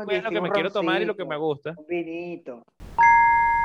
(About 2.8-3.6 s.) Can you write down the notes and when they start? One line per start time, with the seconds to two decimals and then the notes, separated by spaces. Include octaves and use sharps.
2.99 A#5 G#6 C7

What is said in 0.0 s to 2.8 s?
qué es lo que me quiero tomar y lo que me gusta. Un vinito,